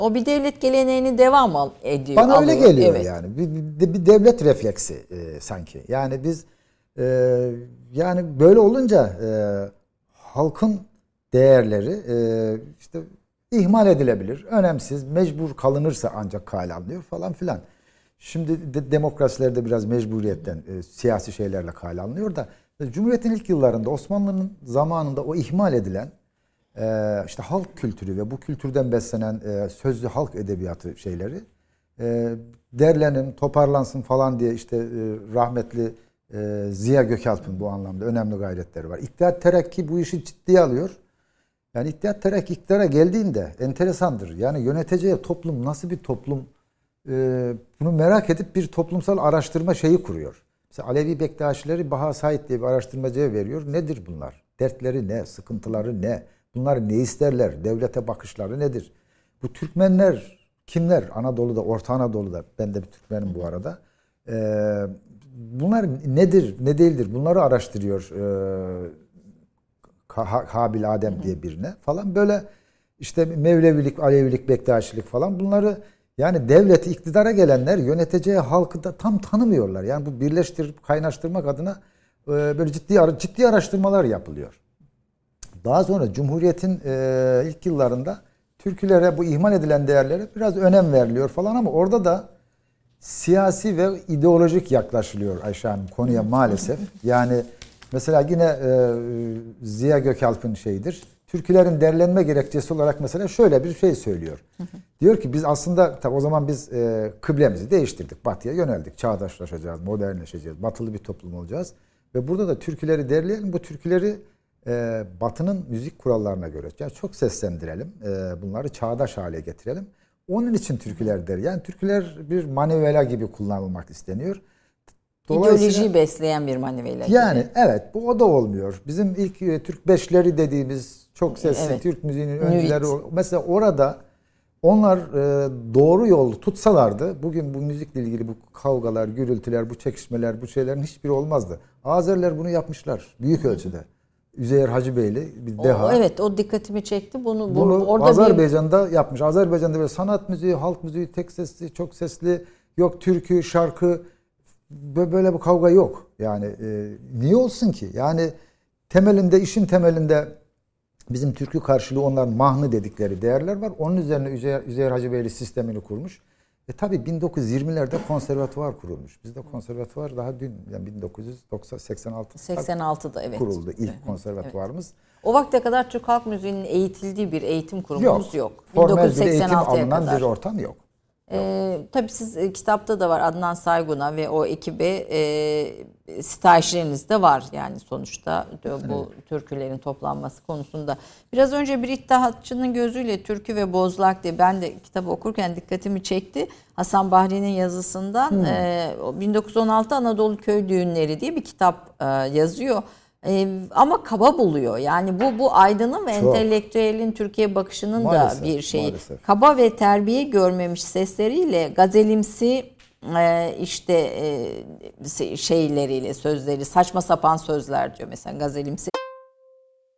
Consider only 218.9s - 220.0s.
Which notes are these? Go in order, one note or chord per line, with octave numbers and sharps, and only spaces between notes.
C5